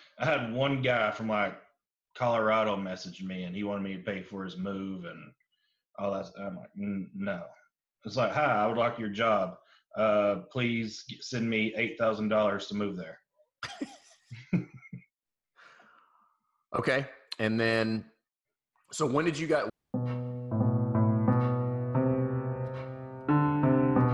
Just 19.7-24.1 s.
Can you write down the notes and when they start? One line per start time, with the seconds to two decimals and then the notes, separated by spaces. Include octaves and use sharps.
19.94 B2
20.51 A2
20.60 B2
20.95 A2
21.28 B2
21.95 C3
23.29 D3
23.63 C3
23.96 B2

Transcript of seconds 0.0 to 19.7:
I had one guy from like Colorado messaged me and he wanted me to pay for his move and all that. I'm like, no. It's like, hi, I would like your job. Uh, please send me eight thousand dollars to move there. okay, and then, so when did you got?